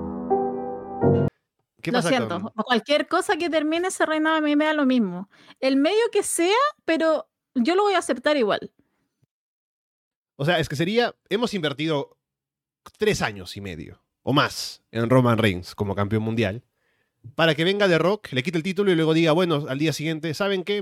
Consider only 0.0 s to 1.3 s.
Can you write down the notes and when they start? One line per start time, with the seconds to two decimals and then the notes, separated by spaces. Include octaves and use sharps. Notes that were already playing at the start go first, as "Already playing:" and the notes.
Already playing: E2 G3 B3
0.30 G4
1.01 G1 F#2 C#3 F#3 A#4